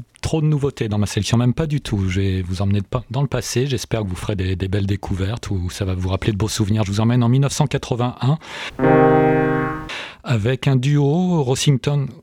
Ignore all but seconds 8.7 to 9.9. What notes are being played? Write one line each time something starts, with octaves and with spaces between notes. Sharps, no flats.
C3 D#3